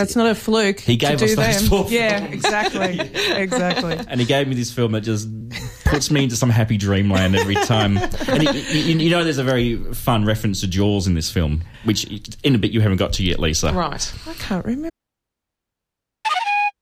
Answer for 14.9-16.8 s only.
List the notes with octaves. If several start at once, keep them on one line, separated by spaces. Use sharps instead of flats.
A5
D#6
F#5
A#5
G#5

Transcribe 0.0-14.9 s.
That's not a fluke. He gave to us do those them. four Yeah, exactly, exactly. and he gave me this film that just puts me into some happy dreamland every time. And you, you, you know, there's a very fun reference to Jaws in this film, which in a bit you haven't got to yet, Lisa. Right. I can't remember.